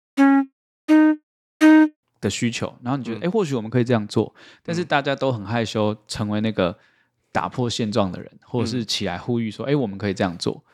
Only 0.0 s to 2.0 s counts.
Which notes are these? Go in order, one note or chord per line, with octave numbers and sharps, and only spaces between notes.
C#4
D#4
D#4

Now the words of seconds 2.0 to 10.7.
的需求，然后你觉得，哎、嗯，或许我们可以这样做，但是大家都很害羞，成为那个打破现状的人，或者是起来呼吁说，哎、嗯，我们可以这样做。